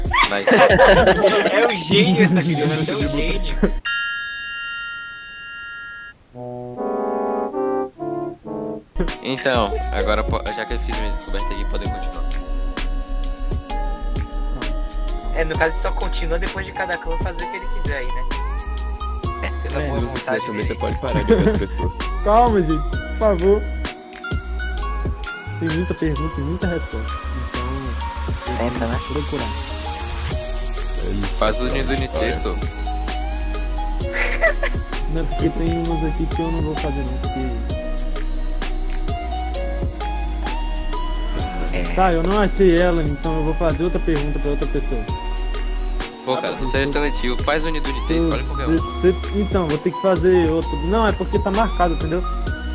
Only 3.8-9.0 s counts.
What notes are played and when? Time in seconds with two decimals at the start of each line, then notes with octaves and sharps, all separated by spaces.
3.85 F6 G#6 A#6 F7
6.35 B2
6.76 G#3 A3 B3 C#4 G4 G#4
7.53 C#2 C4 D4 G4
7.98 A2 D3 E4 F4
8.44 G#2 D3 E3 A3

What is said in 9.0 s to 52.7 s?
Então, agora já que eu fiz minha descoberta aqui, podem continuar. É, no caso, só continua depois de cada clã fazer o que ele quiser aí, né? Pela É, boa Se vontade também, você pode parar de ver as pessoas. Calma, gente, por favor. Tem muita pergunta e muita resposta. Então, tenho né? procurar. Faz o Nido Niteso. Não é porque tem umas aqui que eu não vou fazer não, porque. É. Tá, eu não achei ela, então eu vou fazer outra pergunta pra outra pessoa. Pô, cara, não seja seletivo, faz o Nido Niteso, escolhe qualquer um. Você- Então, vou ter que fazer outro. Não, é porque tá marcado, entendeu?